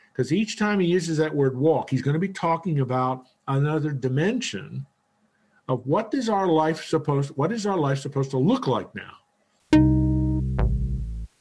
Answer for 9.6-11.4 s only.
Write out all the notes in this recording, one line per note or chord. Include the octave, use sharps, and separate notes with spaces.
C2 D#4
A1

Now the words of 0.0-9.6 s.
Because each time he uses that word walk, he's going to be talking about another dimension of what is our life supposed what is our life supposed to look like now.